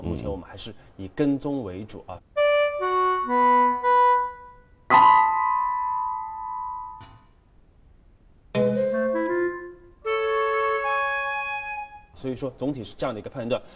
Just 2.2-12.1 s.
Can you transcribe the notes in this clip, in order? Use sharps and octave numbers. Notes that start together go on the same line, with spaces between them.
D5
F#4
B3
B4
A5 B5 C6 D#6 B6
G#3 B4
C5
A3
E4
F4
A4 C#5
G#5